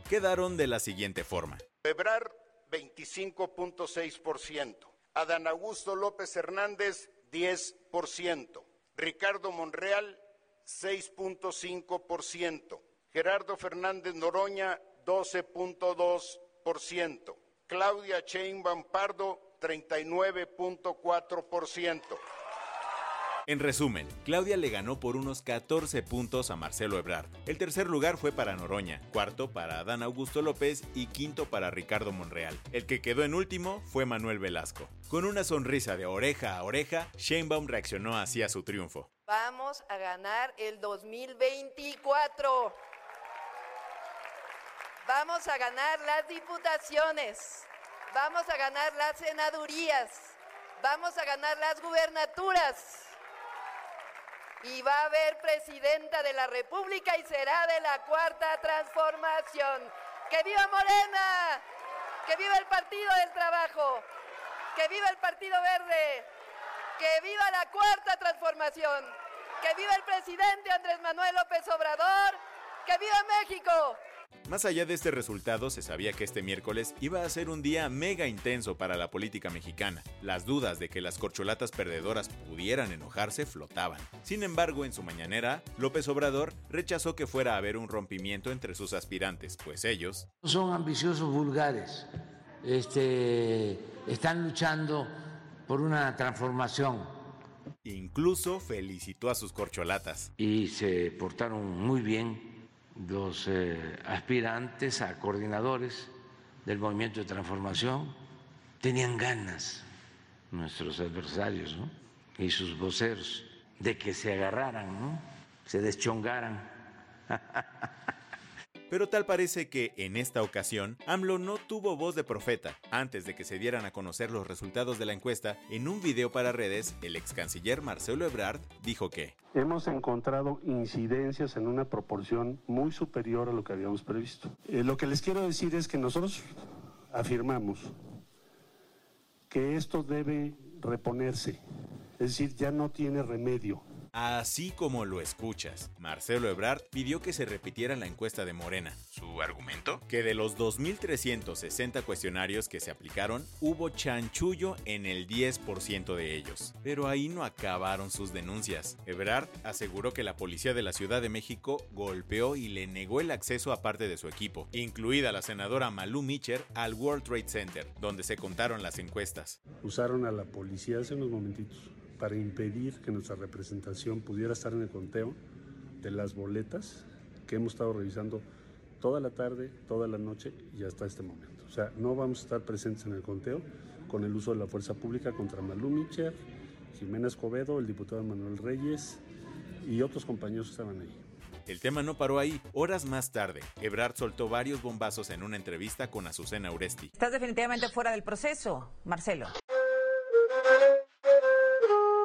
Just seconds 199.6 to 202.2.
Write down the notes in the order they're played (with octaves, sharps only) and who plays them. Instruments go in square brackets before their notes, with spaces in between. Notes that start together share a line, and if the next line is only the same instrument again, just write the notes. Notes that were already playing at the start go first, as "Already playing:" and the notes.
[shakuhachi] C5
A#4
C5
C5
C#5
C#5
C5
A#4
G#4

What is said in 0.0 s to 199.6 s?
Quedaron de la siguiente forma. 25.6%. Adán Augusto López Hernández, 10%. Ricardo Monreal, 6.5%. Gerardo Fernández Noroña, 12.2%. Claudia Sheinbaum Pardo, 39.4%. En resumen, Claudia le ganó por unos 14 puntos a Marcelo Ebrard. El tercer lugar fue para Noroña, cuarto para Adán Augusto López y quinto para Ricardo Monreal. El que quedó en último fue Manuel Velasco. Con una sonrisa de oreja a oreja, Sheinbaum reaccionó así a su triunfo. Vamos a ganar el 2024. Vamos a ganar las diputaciones. Vamos a ganar las senadurías. Vamos a ganar las gubernaturas y va a haber presidenta de la República y será de la cuarta transformación. ¡Que viva Morena! ¡Que viva el Partido del Trabajo! ¡Que viva el Partido Verde! ¡Que viva la cuarta transformación! ¡Que viva el presidente Andrés Manuel López Obrador! ¡Que viva México! Más allá de este resultado, se sabía que este miércoles iba a ser un día mega intenso para la política mexicana. Las dudas de que las corcholatas perdedoras pudieran enojarse flotaban. Sin embargo, en su mañanera, López Obrador rechazó que fuera a haber un rompimiento entre sus aspirantes, pues ellos son ambiciosos vulgares. Este, están luchando por una transformación. Incluso felicitó a sus corcholatas. Y se portaron muy bien los eh, aspirantes a coordinadores del movimiento de transformación tenían ganas, nuestros adversarios y sus voceros, de que se agarraran, ¿no? se deschongaran. Pero tal parece que en esta ocasión AMLO no tuvo voz de profeta. Antes de que se dieran a conocer los resultados de la encuesta, en un video para redes, el ex canciller Marcelo Ebrard dijo que hemos encontrado incidencias en una proporción muy superior a lo que habíamos previsto. Eh, lo que les quiero decir es que nosotros afirmamos que esto debe reponerse, es decir, ya no tiene remedio. Así como lo escuchas, Marcelo Ebrard pidió que se repitiera la encuesta de Morena. ¿Su argumento? Que de los 2.360 cuestionarios que se aplicaron, hubo chanchullo en el 10% de ellos. Pero ahí no acabaron sus denuncias. Ebrard aseguró que la policía de la Ciudad de México golpeó y le negó el acceso a parte de su equipo, incluida la senadora Malú Mitcher, al World Trade Center, donde se contaron las encuestas. Usaron a la policía hace unos momentitos para impedir que nuestra representación pudiera estar en el conteo de las boletas que hemos estado revisando toda la tarde, toda la noche y hasta este momento. O sea, no vamos a estar presentes en el conteo con el uso de la fuerza pública contra Malú Micher, Jimena Escobedo, el diputado Manuel Reyes y otros compañeros que estaban ahí. El tema no paró ahí. Horas más tarde, Ebrard soltó varios bombazos en una entrevista con Azucena Uresti. Estás definitivamente fuera del proceso, Marcelo.